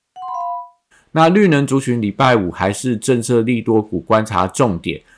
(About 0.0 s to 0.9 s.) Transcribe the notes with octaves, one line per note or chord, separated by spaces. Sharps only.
F#5
C6
B5
F5
B5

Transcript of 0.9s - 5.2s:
那绿能族群礼拜五还是政策利多股观察重点。